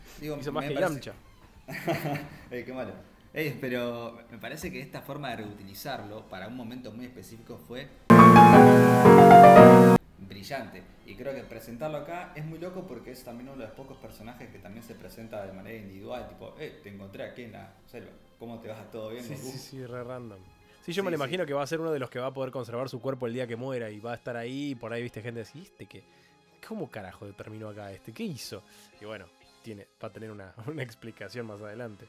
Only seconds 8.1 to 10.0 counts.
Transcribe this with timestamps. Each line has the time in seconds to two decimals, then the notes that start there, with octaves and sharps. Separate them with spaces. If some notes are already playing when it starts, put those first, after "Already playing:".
Already playing: A#2 F3 A3 C6
8.19 C#6
8.36 G#5
8.53 B2 G#3 B3 G5
9.05 C#3 F#3 A#3
9.18 F5
9.31 F5
9.43 D5
9.56 B2 F#3 A#3 D#5